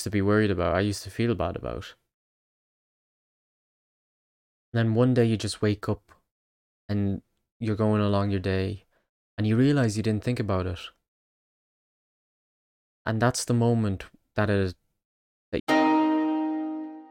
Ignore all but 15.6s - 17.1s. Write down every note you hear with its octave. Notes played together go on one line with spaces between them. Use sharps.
C4 D#4 A#4 D#5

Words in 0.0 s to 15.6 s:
to be worried about, I used to feel bad about then one day you just wake up and you're going along your day and you realize you didn't think about it. And that's the moment that is that